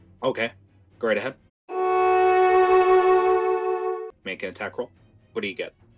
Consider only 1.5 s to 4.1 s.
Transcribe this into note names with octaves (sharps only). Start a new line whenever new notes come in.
F#4 A4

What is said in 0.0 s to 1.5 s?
Okay, go right ahead.